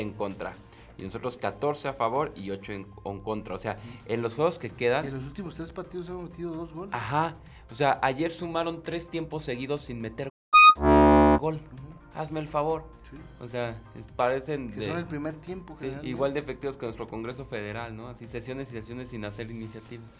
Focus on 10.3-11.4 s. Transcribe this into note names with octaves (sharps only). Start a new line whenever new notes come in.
D#6
D2